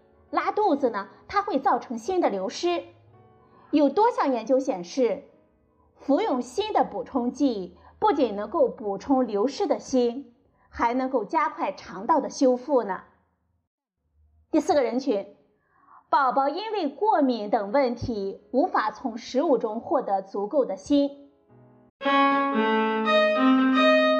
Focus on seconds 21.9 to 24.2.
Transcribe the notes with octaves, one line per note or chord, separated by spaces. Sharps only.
C#4
A3
D#5
C4
D#5